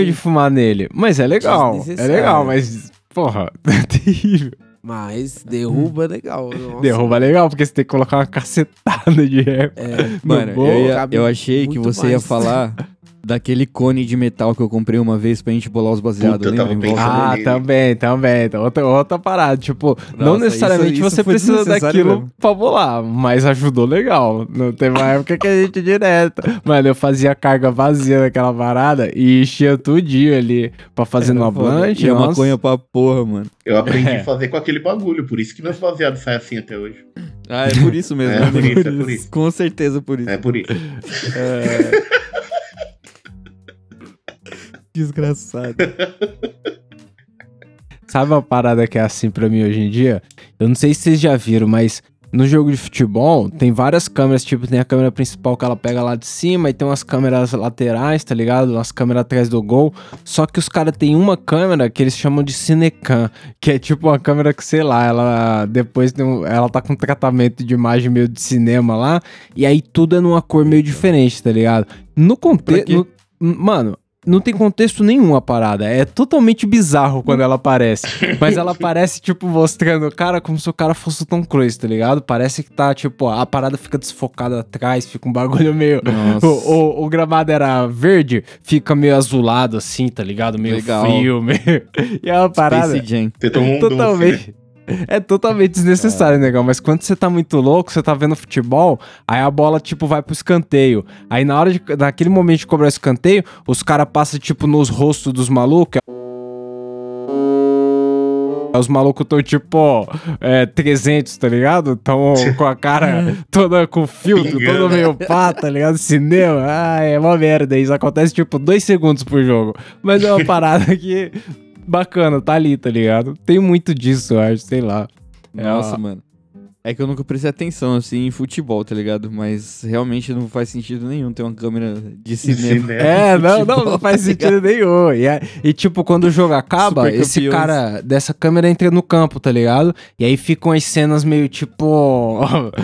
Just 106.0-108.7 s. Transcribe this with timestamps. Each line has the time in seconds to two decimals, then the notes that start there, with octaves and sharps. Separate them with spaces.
106.08 B2
107.28 C#3
108.48 D3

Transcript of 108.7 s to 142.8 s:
Aí os malucos tão, tipo, é, 300, tá ligado? Tão com a cara toda com filtro, todo meio pá, tá ligado? Cinema. Ah, é uma merda. Isso acontece, tipo, dois segundos por jogo. Mas é uma parada que. Bacana, tá ali, tá ligado? Tem muito disso, eu acho, sei lá. É Nossa, uma- mano. É que eu nunca prestei atenção, assim, em futebol, tá ligado? Mas realmente não faz sentido nenhum ter uma câmera de De cinema. cinema. É, não, não, futebol, não faz tá sentido nenhum. E, é- e, tipo, quando o jogo acaba, esse cara dessa câmera entra no campo, tá ligado? E aí ficam as cenas meio tipo.